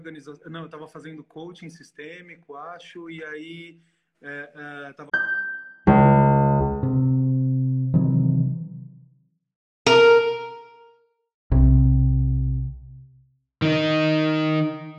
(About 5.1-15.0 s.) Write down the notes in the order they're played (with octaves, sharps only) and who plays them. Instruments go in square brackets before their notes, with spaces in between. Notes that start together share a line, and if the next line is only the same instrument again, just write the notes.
[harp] G6
C#2
[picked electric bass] C3
C3 D#3 E3 F#3
[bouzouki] A#4
[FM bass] B1 [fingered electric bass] C3
[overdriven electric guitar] D#3 D#4